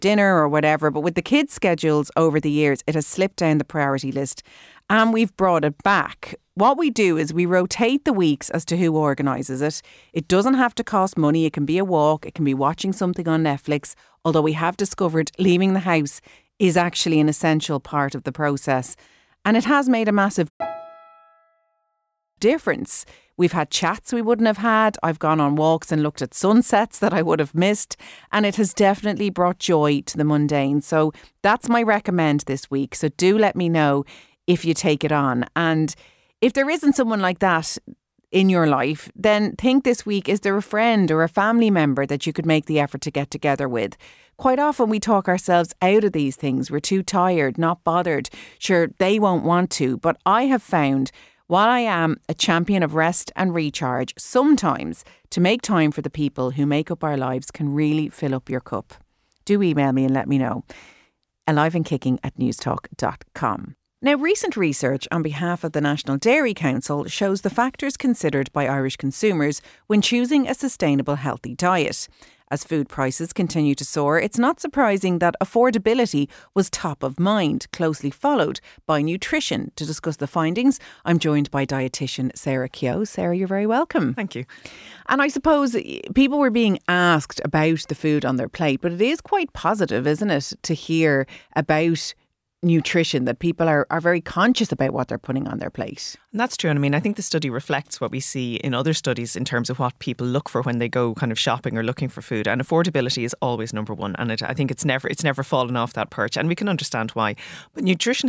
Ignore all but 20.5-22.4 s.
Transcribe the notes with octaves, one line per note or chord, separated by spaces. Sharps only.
E5 G#5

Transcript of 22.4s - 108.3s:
difference. We've had chats we wouldn't have had. I've gone on walks and looked at sunsets that I would have missed. And it has definitely brought joy to the mundane. So that's my recommend this week. So do let me know if you take it on. And if there isn't someone like that in your life, then think this week is there a friend or a family member that you could make the effort to get together with? Quite often we talk ourselves out of these things. We're too tired, not bothered. Sure, they won't want to, but I have found while I am a champion of rest and recharge, sometimes to make time for the people who make up our lives can really fill up your cup. Do email me and let me know. Alive and kicking at newstalk.com. Now, recent research on behalf of the National Dairy Council shows the factors considered by Irish consumers when choosing a sustainable, healthy diet. As food prices continue to soar, it's not surprising that affordability was top of mind, closely followed by nutrition. To discuss the findings, I'm joined by dietitian Sarah Keogh. Sarah, you're very welcome. Thank you. And I suppose people were being asked about the food on their plate, but it is quite positive, isn't it, to hear about nutrition that people are, are very conscious about what they're putting on their plate. And that's true. And I mean, I think the study reflects what we see in other studies in terms of what people look for when they go kind of shopping or looking for food. And affordability is always number one. And it, I think it's never it's never fallen off that perch. And we can understand why. But nutrition